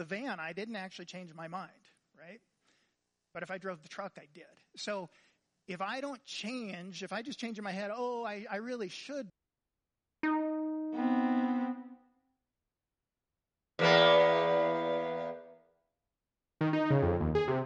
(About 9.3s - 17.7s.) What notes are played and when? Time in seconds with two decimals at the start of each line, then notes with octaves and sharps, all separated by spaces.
10.23 D#4
10.94 B3 C4
13.79 E2 A#3 B3
16.61 D#3
16.73 D#4
16.90 C#3
17.02 F2
17.20 D#2
17.35 G#4
17.48 C3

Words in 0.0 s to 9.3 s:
van, I didn't actually change my mind, right? But if I drove the truck, I did. So if I don't change, if I just change in my head, oh, I, I really should